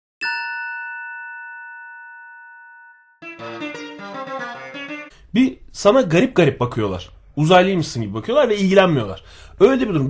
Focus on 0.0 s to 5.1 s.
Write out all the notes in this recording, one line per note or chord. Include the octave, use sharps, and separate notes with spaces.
A#5 F#6 A6 E7
E4
A2
D4
A#4
G3
C4
C4
A#3
C3
C#4
D4